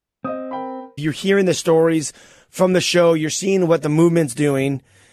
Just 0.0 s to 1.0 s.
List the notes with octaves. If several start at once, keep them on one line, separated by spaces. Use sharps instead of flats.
C4 D#5 D#6
A#4 G5 B5